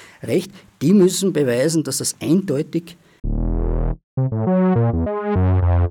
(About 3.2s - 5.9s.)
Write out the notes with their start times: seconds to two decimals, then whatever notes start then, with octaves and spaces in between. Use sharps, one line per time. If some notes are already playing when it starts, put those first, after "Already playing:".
3.24 D1
3.37 E1
4.17 C3
4.32 A2
4.47 F#3
4.76 A#2
4.93 E2
5.06 G#3
5.36 F#2
5.62 F2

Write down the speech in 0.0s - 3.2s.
Recht, die müssen beweisen, dass das eindeutig